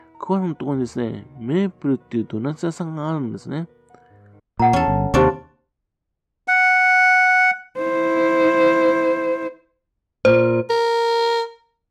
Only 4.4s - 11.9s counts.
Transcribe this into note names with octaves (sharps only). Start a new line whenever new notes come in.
A#2 F#5 A#5
E2 C#4 A4
G1
D#2 C3 D4 F4 G4 C5 D5 C#6
F#5
E4 C5
A#2 C5
A#4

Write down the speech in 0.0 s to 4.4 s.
桑野のところにですね、メープルっていうドーナツ屋さんがあるんですね。